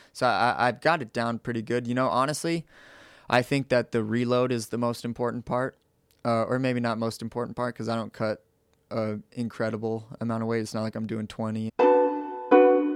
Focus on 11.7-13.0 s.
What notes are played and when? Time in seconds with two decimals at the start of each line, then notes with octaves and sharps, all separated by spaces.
11.79 D4 F#4 B4 A5
12.51 D4 F#4 B4